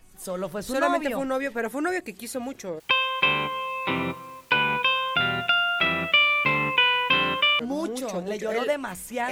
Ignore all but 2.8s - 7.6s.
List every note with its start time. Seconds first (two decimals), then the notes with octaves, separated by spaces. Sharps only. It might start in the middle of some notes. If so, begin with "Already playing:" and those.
2.91 C5
3.22 D2 D3 G3 C5
3.87 F2 C3 E3 G3
4.52 D2 D3 G3 B4
4.84 C5
5.16 E2 B2 G3 F5
5.49 F5
5.80 F2 E3 G3 E5
6.14 D5
6.45 D2 D3 G3 C5
6.78 B4
7.10 F2 D3 G3 C5
7.42 D5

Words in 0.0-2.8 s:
solo fue su Solamente novio. fue un novio, pero fue un novio que quiso mucho.